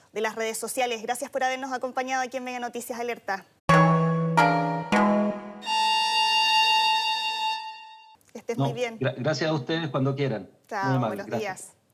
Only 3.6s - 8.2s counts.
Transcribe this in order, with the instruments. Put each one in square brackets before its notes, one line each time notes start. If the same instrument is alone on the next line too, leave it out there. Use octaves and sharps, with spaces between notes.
[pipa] D#3 C#5 [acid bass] E3
[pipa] C#3 D4 A#4
[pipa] B2 E3 [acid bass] G#3
[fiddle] A5 A#5